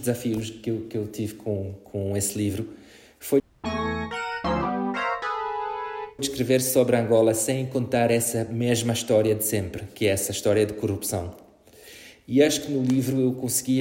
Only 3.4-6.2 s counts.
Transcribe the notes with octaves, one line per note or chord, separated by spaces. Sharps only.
E2 A3 G#5 C#6 A#6
A#4 F#5 D#7 E7
D2 F3 C#4 D#4 C6 E6
G3 B3 G4
A#4 C5 C#5 E5 F5 A#5
G#4 A4 B4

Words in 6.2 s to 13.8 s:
descrever sobre Angola sem contar essa mesma história de sempre, que é essa história de corrupção. E acho que no livro eu consegui